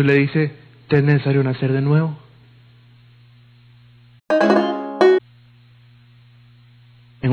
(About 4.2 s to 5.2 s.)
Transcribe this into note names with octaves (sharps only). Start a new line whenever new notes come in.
D#4
G#3 C#4 E4
F#4
F4
F#4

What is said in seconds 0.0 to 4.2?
le dice, te es necesario nacer de nuevo.